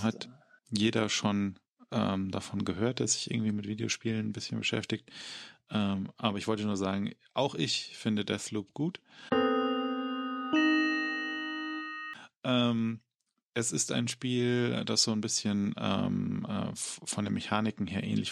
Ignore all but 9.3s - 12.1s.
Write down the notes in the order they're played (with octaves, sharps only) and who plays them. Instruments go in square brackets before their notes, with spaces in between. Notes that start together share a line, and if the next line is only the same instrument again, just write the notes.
[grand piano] B3 A4 [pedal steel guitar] C4 [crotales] D#6 F#6
[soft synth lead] D#4 [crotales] A#6 E7 F#7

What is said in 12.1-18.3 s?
Ähm, es ist ein Spiel, das so ein bisschen ähm, äh, von den Mechaniken her ähnlich